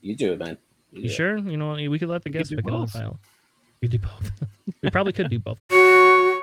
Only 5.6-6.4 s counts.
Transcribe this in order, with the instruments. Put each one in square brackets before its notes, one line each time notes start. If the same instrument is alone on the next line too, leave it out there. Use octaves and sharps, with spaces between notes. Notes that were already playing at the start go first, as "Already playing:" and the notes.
[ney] F#4 [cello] C#5